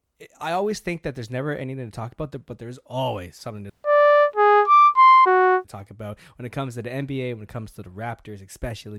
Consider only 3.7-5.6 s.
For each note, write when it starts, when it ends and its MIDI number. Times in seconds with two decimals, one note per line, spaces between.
3.87 4.26 74
4.36 4.63 68
4.68 4.89 86
4.97 5.21 84
5.26 5.57 66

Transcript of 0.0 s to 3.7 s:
I always think that there's never anything to talk about, but there's always something to